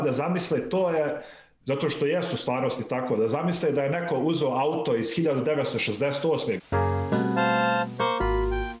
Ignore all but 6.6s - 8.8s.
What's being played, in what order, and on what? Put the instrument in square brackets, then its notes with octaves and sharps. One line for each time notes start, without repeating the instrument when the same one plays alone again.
[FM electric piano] F#2 [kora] C#3 A#3 G#4
[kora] B2 B3 [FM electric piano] G3 A3 C4
[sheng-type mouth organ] C5 F5 A5
[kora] A#3 [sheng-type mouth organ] C5 C#6 G6
[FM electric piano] G#1 F#4 [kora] F4 [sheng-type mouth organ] B5
[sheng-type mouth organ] G5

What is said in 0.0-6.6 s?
da zamisle to je zato što jesu stvarnosti tako, da zamisle da je neko uzeo auto iz 1968.